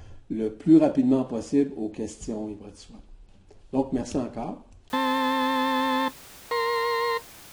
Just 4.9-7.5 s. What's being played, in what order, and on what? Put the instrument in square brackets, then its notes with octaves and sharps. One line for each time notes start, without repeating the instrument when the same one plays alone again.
[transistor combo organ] C4 A5
A#4 C6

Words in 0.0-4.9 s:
le plus rapidement possible aux questions Vibra de soi. Donc, merci encore.